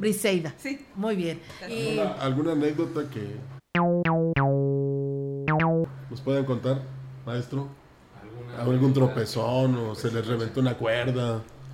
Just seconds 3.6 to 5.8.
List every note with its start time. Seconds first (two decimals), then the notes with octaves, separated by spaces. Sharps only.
3.75 F3
4.05 E3
4.36 C#3
5.48 D#3
5.60 E3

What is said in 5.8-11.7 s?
nos puedan contar, maestro? ¿Algún tropezón o se les reventó una cuerda?